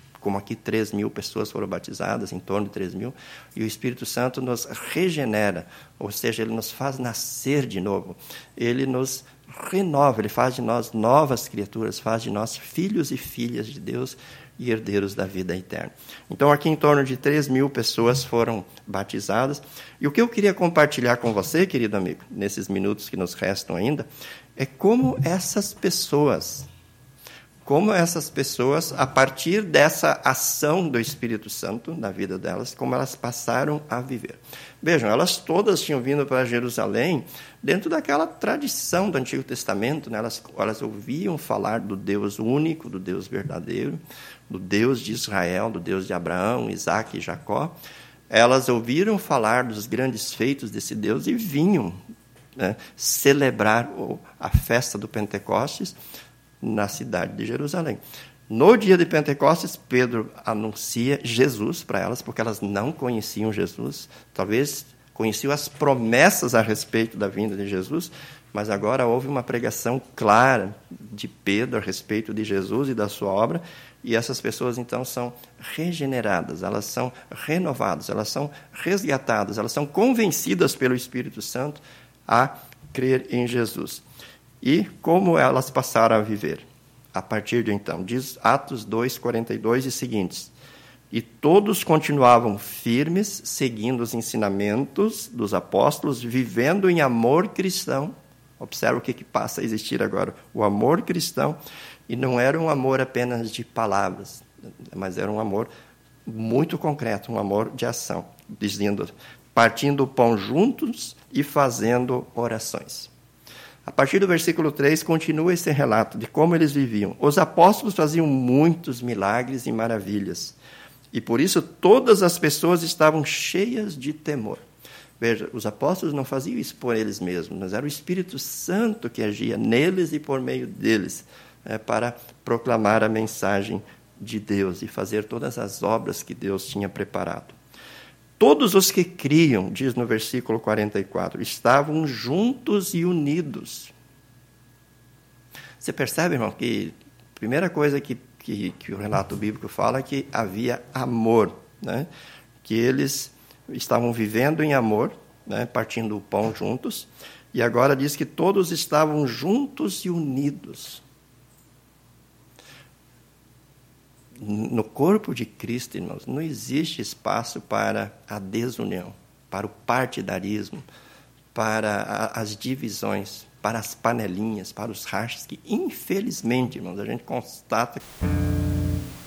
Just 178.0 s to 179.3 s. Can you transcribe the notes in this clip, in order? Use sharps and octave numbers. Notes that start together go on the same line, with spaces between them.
B1 F2 D3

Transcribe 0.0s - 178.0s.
como aqui 3 mil pessoas foram batizadas, em torno de 3 mil, e o Espírito Santo nos regenera, ou seja, ele nos faz nascer de novo, ele nos renova, ele faz de nós novas criaturas, faz de nós filhos e filhas de Deus e herdeiros da vida eterna. Então, aqui em torno de 3 mil pessoas foram batizadas. E o que eu queria compartilhar com você, querido amigo, nesses minutos que nos restam ainda, é como essas pessoas como essas pessoas, a partir dessa ação do Espírito Santo na vida delas, como elas passaram a viver. Vejam, elas todas tinham vindo para Jerusalém dentro daquela tradição do Antigo Testamento, né? elas, elas ouviam falar do Deus único, do Deus verdadeiro, do Deus de Israel, do Deus de Abraão, Isaac e Jacó. Elas ouviram falar dos grandes feitos desse Deus e vinham né, celebrar a festa do Pentecostes na cidade de Jerusalém. No dia de Pentecostes, Pedro anuncia Jesus para elas, porque elas não conheciam Jesus, talvez conheciam as promessas a respeito da vinda de Jesus, mas agora houve uma pregação clara de Pedro a respeito de Jesus e da sua obra, e essas pessoas então são regeneradas, elas são renovadas, elas são resgatadas, elas são convencidas pelo Espírito Santo a crer em Jesus. E como elas passaram a viver? A partir de então, diz Atos 2, 42 e seguintes. E todos continuavam firmes, seguindo os ensinamentos dos apóstolos, vivendo em amor cristão. Observa o que, que passa a existir agora: o amor cristão. E não era um amor apenas de palavras, mas era um amor muito concreto, um amor de ação, dizendo, partindo o pão juntos e fazendo orações. A partir do versículo 3, continua esse relato de como eles viviam. Os apóstolos faziam muitos milagres e maravilhas, e por isso todas as pessoas estavam cheias de temor. Veja, os apóstolos não faziam isso por eles mesmos, mas era o Espírito Santo que agia neles e por meio deles é, para proclamar a mensagem de Deus e fazer todas as obras que Deus tinha preparado. Todos os que criam, diz no versículo 44, estavam juntos e unidos. Você percebe, irmão, que a primeira coisa que, que, que o relato bíblico fala é que havia amor, né? que eles estavam vivendo em amor, né? partindo o pão juntos, e agora diz que todos estavam juntos e unidos. No corpo de Cristo, irmãos, não existe espaço para a desunião, para o partidarismo, para as divisões, para as panelinhas, para os rachas, que infelizmente, irmãos, a gente constata